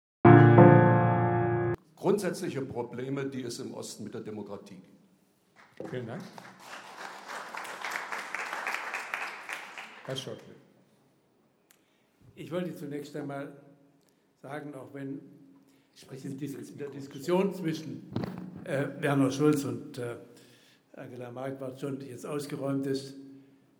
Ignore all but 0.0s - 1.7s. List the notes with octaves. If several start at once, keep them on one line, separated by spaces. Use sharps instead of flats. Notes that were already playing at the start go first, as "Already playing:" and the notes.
A#2 D3
D3 F3